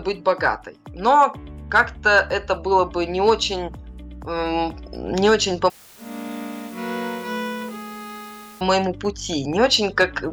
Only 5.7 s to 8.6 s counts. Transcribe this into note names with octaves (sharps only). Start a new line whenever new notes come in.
G#3 A#3 D4
F#3 A#3 B4
A3 B4
G#4